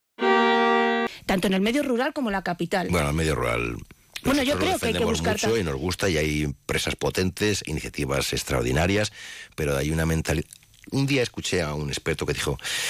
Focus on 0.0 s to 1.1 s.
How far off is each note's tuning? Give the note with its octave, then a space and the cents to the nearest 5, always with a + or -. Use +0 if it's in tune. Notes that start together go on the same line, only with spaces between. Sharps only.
A#3 +0 G4 -20